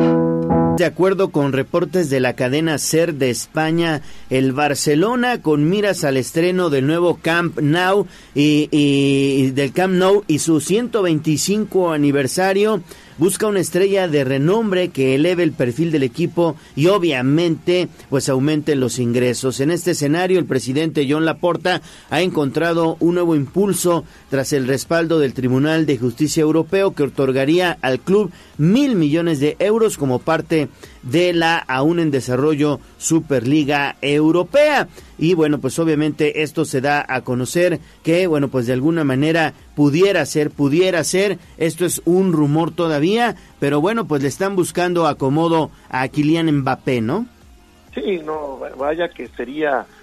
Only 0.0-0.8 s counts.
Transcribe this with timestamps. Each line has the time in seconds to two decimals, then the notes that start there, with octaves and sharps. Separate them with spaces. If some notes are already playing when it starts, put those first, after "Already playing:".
Already playing: E3 B3 E4
0.50 E3 B3 E4